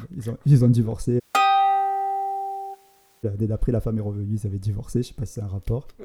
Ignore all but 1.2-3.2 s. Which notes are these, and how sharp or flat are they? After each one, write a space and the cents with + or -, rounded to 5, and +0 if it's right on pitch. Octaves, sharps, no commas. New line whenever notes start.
G4 +0 D#6 +0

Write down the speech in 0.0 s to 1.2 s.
ils, ont, ils ont divorcé.